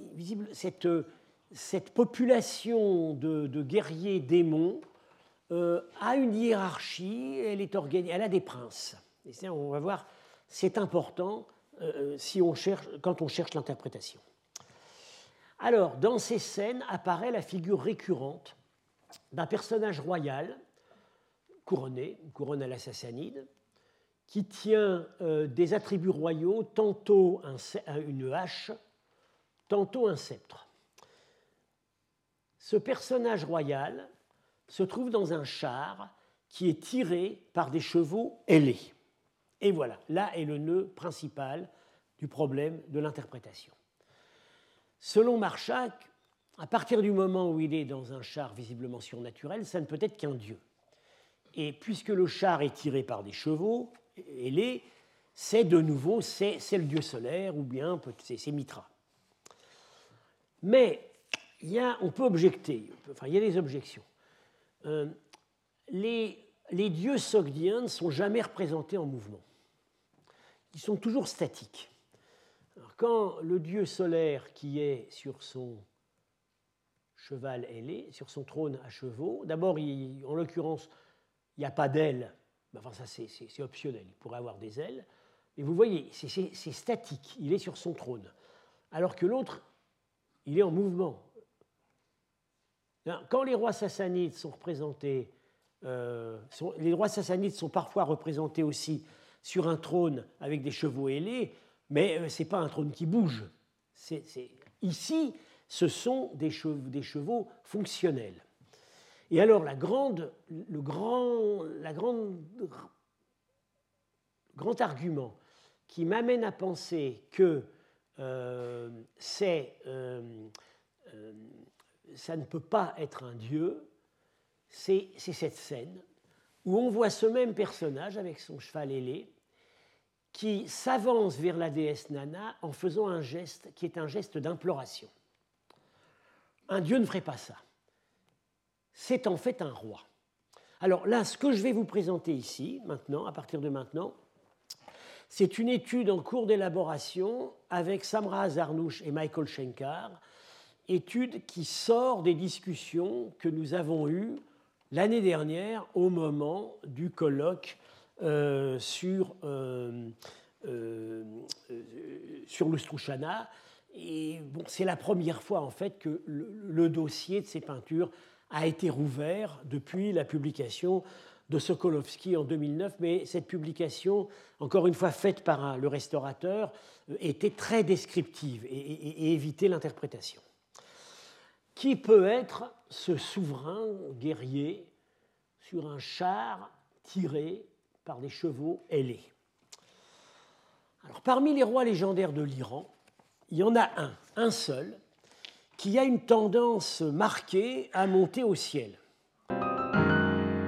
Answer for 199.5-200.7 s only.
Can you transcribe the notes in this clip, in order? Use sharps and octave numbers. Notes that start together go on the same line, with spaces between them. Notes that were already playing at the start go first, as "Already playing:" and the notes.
Already playing: B2 G3 C4 F4
D#6
E6
F#2 D#3 G#3 F6
F#6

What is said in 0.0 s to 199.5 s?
visible, cette population de, guerriers démons euh, a une hiérarchie, elle est elle a des princes. On va voir, c'est important euh, si on cherche, quand on cherche l'interprétation. Alors, dans ces scènes apparaît la figure récurrente d'un personnage royal, couronné, couronne à la sassanide, qui tient euh, des attributs royaux, tantôt une hache, tantôt un sceptre. Ce personnage royal se trouve dans un char qui est tiré par des chevaux ailés. Et voilà, là est le nœud principal du problème de l'interprétation. Selon Marchak, à partir du moment où il est dans un char visiblement surnaturel, ça ne peut être qu'un dieu. Et puisque le char est tiré par des chevaux, ailés, c'est de nouveau c'est, le dieu solaire ou bien c'est, Mitra. Mais on peut objecter, enfin il y a des objections. Euh, les, dieux sogdiens ne sont jamais représentés en mouvement. Ils sont toujours statiques. quand le dieu solaire qui est sur son cheval ailé, sur son trône à chevaux, d'abord, en l'occurrence, il n'y a pas d'aile enfin ça c'est optionnel, il pourrait avoir des ailes, mais vous voyez, c'est statique, il est sur son trône, alors que l'autre, il est en mouvement. Quand les rois sassanides sont représentés, euh, les rois sassanides sont parfois représentés aussi sur un trône avec des chevaux ailés, mais euh, ce n'est pas un trône qui bouge. Ici, ce sont des chevaux fonctionnels. Et alors, la grande, le grand, la grande, grand argument qui m'amène à penser que euh, c'est, ça ne peut pas être un dieu, c'est cette scène où on voit ce même personnage avec son cheval ailé qui s'avance vers la déesse Nana en faisant un geste qui est un geste d'imploration. Un dieu ne ferait pas ça. C'est en fait un roi. Alors là, ce que je vais vous présenter ici, maintenant, à partir de maintenant, c'est une étude en cours d'élaboration avec Samra Zarnouch et Michael Schenkar, étude qui sort des discussions que nous avons eues l'année dernière au moment du colloque euh, sur, euh, euh, Strushana. Et bon, c'est la première fois en fait que le, dossier de ces peintures a été rouvert depuis la publication de Sokolovski en 2009, mais cette publication, encore une fois faite par le restaurateur, était très descriptive et évitait l'interprétation. Qui peut être ce souverain guerrier sur un char tiré par des chevaux ailés? Parmi les rois légendaires de l'Iran, il y en a un, un seul, qui a une tendance marquée à monter au ciel.